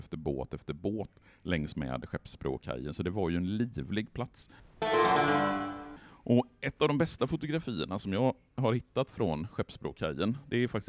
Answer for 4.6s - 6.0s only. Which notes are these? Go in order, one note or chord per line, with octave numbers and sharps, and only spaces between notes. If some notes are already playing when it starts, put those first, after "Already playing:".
A3
A#2
F#2
D3
G2